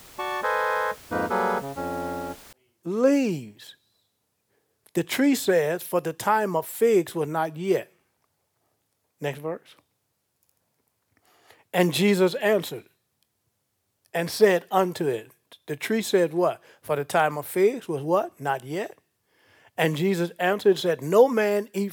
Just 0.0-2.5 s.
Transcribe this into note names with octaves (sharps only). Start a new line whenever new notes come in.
F#4 D5 A5 C#6
A4 B4 C5 D#5 G#5
F2 G#2 A#3 D#4 B4
F#3 G3 A#3 G#4 A4 B4
C#3
F2 C#4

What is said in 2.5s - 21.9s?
Leaves. The tree says, For the time of figs was not yet. Next verse. And Jesus answered and said unto it, The tree said, What? For the time of figs was what? Not yet. And Jesus answered and said, No man eat